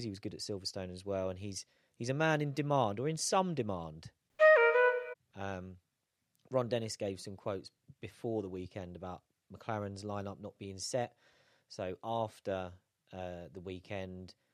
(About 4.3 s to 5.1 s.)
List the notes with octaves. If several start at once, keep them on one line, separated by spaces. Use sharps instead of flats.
D#5
A#4
B4